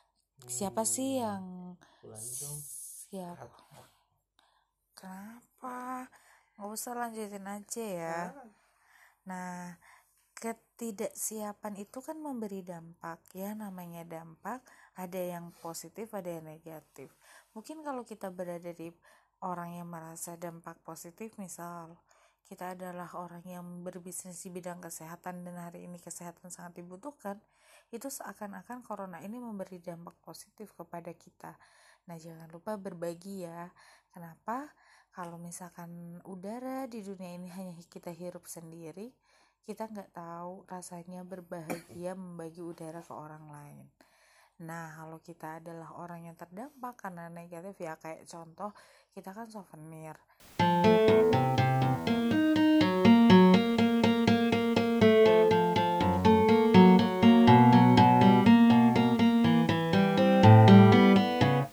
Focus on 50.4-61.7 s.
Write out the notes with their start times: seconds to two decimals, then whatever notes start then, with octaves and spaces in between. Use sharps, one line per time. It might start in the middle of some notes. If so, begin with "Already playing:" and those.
50.59 F3
50.84 A3
51.08 E2
51.33 C3
51.58 C3
51.82 E2
52.07 A#3
52.31 D#4
52.56 D#4
52.81 F#3
53.05 A#3
53.30 F#3
53.54 A#3
53.78 A#3
54.03 A#3
54.27 A#3
54.52 A#3
54.76 A#3
55.01 A3
55.26 F3
55.51 F3
55.76 F3
56.01 F#2
56.25 A3
56.48 A#3
56.74 F#3
56.99 F#3
57.22 A#3
57.47 B2
57.72 F#3
57.97 B2
58.21 G3
58.46 A#3
58.70 B2
58.96 A#3
59.19 A#3
59.44 E3
59.69 E3
59.93 G3
60.17 C4
60.43 A2
60.68 G3
60.92 B3
61.16 B3
61.41 C#3